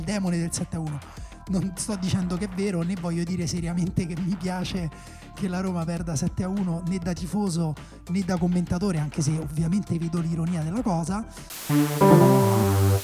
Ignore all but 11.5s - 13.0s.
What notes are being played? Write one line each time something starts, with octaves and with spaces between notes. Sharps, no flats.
D3
D3 G3
F3
C3 G3
A2
G2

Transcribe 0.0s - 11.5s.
demone del 7 a 1. Non sto dicendo che è vero, né voglio dire seriamente che mi piace che la Roma perda 7 a 1 né da tifoso né da commentatore, anche se ovviamente vedo l'ironia della cosa,